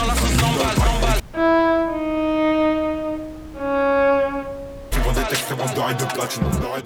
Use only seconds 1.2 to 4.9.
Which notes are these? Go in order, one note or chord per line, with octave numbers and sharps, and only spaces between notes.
E4
D#4
C#4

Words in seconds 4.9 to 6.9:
Tu vends des textes, vends d'oreilles de platine.